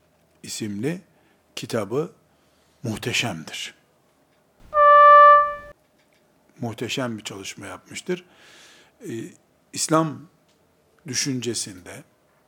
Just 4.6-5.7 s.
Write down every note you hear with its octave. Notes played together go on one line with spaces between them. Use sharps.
D5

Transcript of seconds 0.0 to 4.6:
isimli kitabı muhteşemdir.